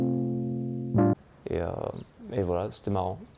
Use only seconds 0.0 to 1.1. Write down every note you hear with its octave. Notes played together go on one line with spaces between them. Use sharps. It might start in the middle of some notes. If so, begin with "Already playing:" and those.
Already playing: C3 A3 C4 F4
A2 G3 D4 F4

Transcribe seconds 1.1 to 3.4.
Et, et voilà, c'était marrant.